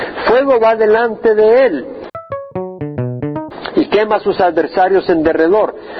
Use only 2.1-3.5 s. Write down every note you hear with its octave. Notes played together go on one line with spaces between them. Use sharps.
E5
C#5
F#3
D3
B2
D3
D#4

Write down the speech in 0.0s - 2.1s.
Fuego va delante de Él